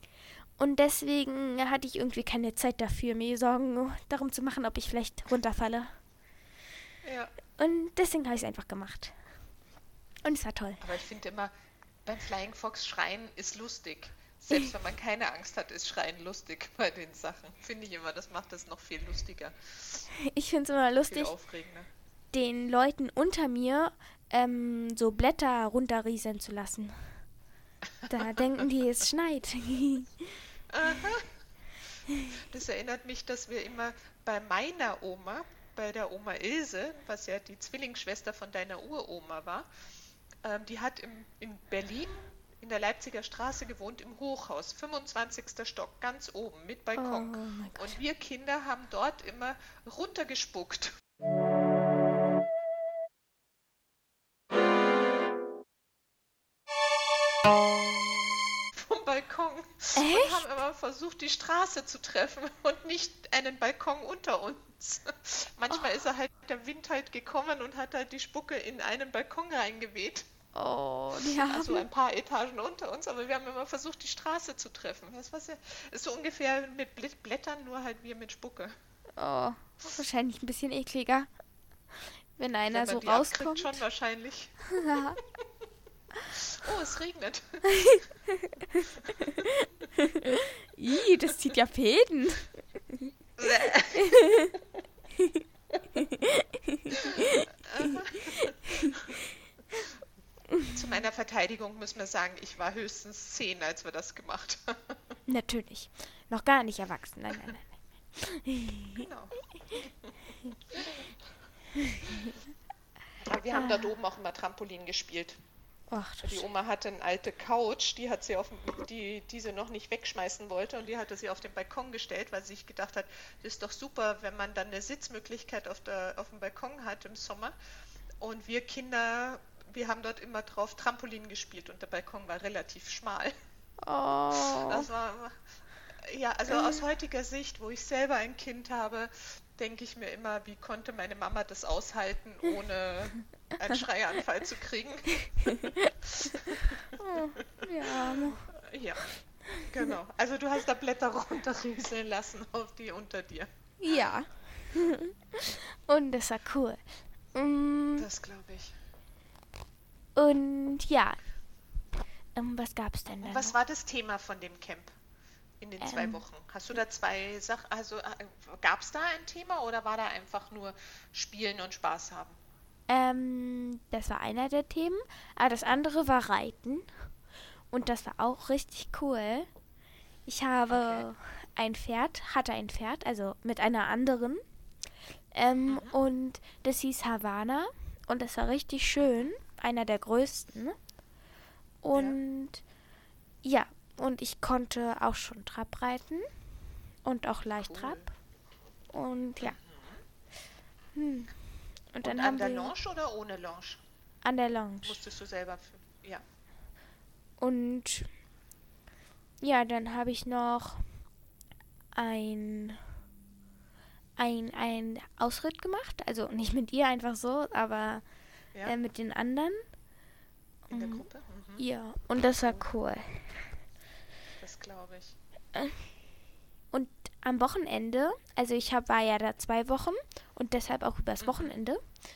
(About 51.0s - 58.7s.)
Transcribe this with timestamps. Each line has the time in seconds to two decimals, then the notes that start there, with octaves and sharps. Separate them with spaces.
51.21 D3 F#3 E5
54.51 G#3 B3 C4 F4 D5
56.65 D5 A5 C#6
57.44 G#3 C6 C#7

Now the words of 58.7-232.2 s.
vom Balkon und Echt? haben immer versucht, die Straße zu treffen und nicht einen Balkon unter uns. Manchmal ist er halt der Wind halt gekommen und hat halt die Spucke in einen Balkon reingeweht. Oh, die haben. Also ein paar Etagen unter uns, aber wir haben immer versucht, die Straße zu treffen. Das war sehr, ist so ungefähr mit Bl- Blättern, nur halt wir mit Spucke. Oh, wahrscheinlich ein bisschen ekliger. Wenn einer Wenn man so rauskommt. schon wahrscheinlich. Ja. Oh, es regnet. Ih, das zieht ja Fäden. Verteidigung müssen wir sagen, ich war höchstens zehn, als wir das gemacht haben. Natürlich. Noch gar nicht erwachsen. Nein, nein, nein. Genau. Aber wir haben dort oben auch immer Trampolin gespielt. Ach, Die Oma hatte eine alte Couch, die hat sie auf die, die sie noch nicht wegschmeißen wollte und die hatte sie auf den Balkon gestellt, weil sie sich gedacht hat, das ist doch super, wenn man dann eine Sitzmöglichkeit auf, der, auf dem Balkon hat im Sommer. Und wir Kinder, wir haben dort immer drauf Trampolin gespielt und der Balkon war relativ schmal. Oh. Das war ja, also aus heutiger Sicht, wo ich selber ein Kind habe, denke ich mir immer, wie konnte meine Mama das aushalten, ohne einen Schreianfall zu kriegen. Ja. Ja, genau. Also du hast da Blätter runterrieseln lassen auf die unter dir. Ja. Und das war cool. Mm, Das glaube ich. Und ja. Ähm, was gab es denn da? Was war das Thema von dem Camp in den zwei Ähm. Wochen? Hast du da zwei Sachen, also äh, gab es da ein Thema oder war da einfach nur Spielen und Spaß haben? Ähm, das war einer der Themen. Aber das andere war Reiten. Und das war auch richtig cool. Ich habe ein Pferd, hatte ein Pferd, also mit einer anderen. Ähm, Und das hieß Havana. Und das war richtig schön. Einer der größten. Und ja, und ich konnte auch schon Trab reiten. Und auch Leichttrab. Und ja. Hm. Und dann und haben an der wir Lounge oder ohne Lounge? an der Lounge. Musstest du selber für, ja. Und ja, dann habe ich noch ein, ein, ein Ausritt gemacht. Also nicht mit ihr einfach so, aber Ja, äh, mit den anderen. in der Gruppe? Mhm, Ja, und das war cool. Glaube ich. Und am Wochenende, also ich hab, war ja da zwei Wochen und deshalb auch übers Wochenende.